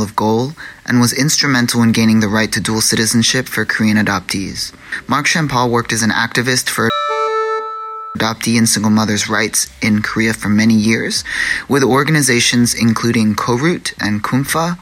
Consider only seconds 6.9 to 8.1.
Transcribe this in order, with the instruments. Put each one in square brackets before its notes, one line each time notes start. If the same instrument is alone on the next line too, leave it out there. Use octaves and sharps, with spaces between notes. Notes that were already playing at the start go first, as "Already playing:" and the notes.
Already playing: [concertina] D5 [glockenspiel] E6
[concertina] A4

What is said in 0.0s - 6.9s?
of GOAL and was instrumental in gaining the right to dual citizenship for Korean adoptees. Mark Shampaw worked as an activist for